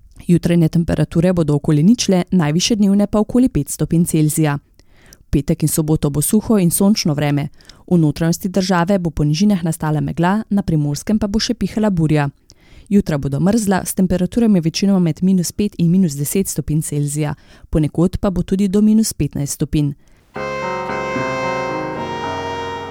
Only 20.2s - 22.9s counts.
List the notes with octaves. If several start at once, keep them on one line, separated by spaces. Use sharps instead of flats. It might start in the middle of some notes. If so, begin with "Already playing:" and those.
C#2 C5
F#3
C#2 C5
C3
F#3
D#3
F#1 A#4
F#2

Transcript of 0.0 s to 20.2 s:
Jutrajne temperature bodo okoli ničle, najviše dnevne pa okoli 5 stopinj Celzija. Petek in soboto bo suho in sončno vreme. V notranjosti države bo po nižinah nastala megla, na primorskem pa bo še pihala burja. Jutra bodo mrzla, s temperaturami večinoma med minus 5 in minus 10 stopinj Celzija, ponekod pa bo tudi do minus 15 stopinj.